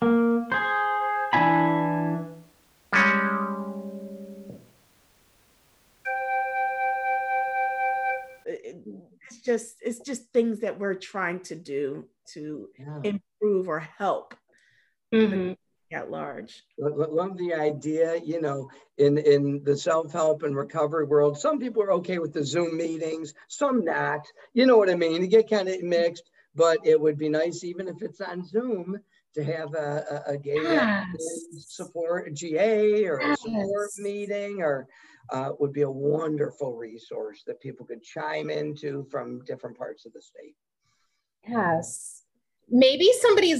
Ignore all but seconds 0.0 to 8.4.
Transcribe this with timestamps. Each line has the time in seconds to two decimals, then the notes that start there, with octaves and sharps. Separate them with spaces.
0.02 A#3
0.52 G#4 C5
1.33 E3 D4 E4 G#5 B5
2.93 G3 G#3 C#4
6.06 C5 G5